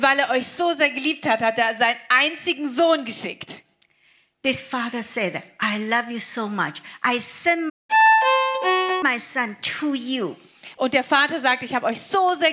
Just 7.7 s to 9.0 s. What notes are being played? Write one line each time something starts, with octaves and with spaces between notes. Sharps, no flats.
A5
C5
F#4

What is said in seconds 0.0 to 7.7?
weil er euch so sehr geliebt hat, hat er seinen einzigen Sohn geschickt. This father said, I love you so much. I send